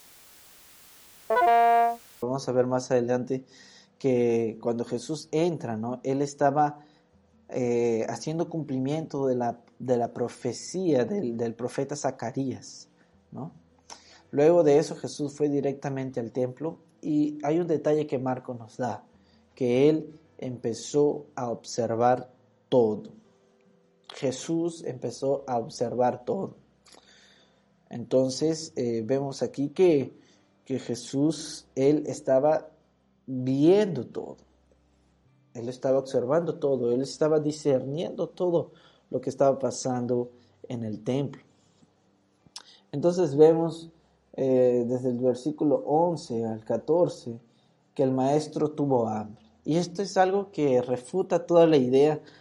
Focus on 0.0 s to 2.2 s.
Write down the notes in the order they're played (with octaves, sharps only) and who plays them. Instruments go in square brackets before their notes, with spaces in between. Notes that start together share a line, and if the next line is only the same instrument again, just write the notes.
[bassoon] A3
B4
F4
A#3